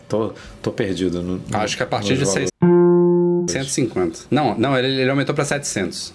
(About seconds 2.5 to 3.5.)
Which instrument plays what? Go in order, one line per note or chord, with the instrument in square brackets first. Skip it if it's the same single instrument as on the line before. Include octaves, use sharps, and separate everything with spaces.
[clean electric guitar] F3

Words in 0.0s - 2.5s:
Tô, tô perdido. No, Acho que a partir de valores.